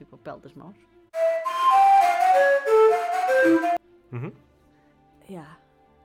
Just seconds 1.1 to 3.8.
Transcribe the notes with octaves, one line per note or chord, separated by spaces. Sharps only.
E5
C6
G5
F5
F#5
C#5
A4
F5
F#5
C5
E4
F5